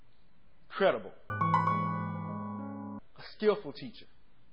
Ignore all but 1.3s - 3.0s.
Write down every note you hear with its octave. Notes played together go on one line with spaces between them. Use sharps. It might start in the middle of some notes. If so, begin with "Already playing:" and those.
Already playing: G#2 D6 F#6
E3 C#6
B5
G#3 C#6
G#2
G#3
C#4